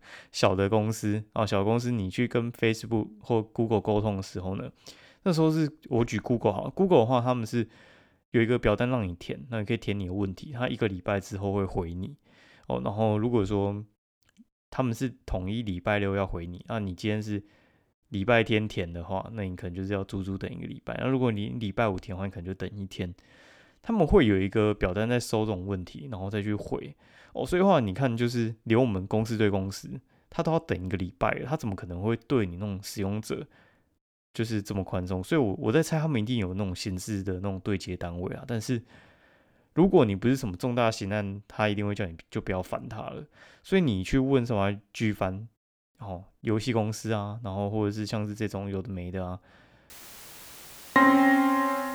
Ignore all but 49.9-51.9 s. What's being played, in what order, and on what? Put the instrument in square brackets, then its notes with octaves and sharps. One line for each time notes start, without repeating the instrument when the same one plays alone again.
[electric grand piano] C4 C#4 C6 A#6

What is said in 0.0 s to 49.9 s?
小的公司啊，小公司，你去跟 Facebook 或 Google 沟通的时候呢，那时候是我举 Google 好，Google 的话，他们是 有一个表单让你填，那你可以填你的问题，他一个礼拜之后会回你哦。然后如果说他们是统一礼拜六要回你，那你今天是礼拜天填的话，那你可能就是要足足等一个礼拜。那如果你礼拜五填的话，你可能就等一天。他们会有一个表单在收这种问题，然后再去回哦。所以话，你看，就是连我们公司对公司，他都要等一个礼拜，他怎么可能会对你那种使用者就是这么宽松？所以，我我在猜，他们一定有那种形式的那种对接单位啊。但是，如果你不是什么重大刑案，他一定会叫你就不要烦他了。所以，你去问什么举凡哦游戏公司啊，然后或者是像是这种有的没的啊，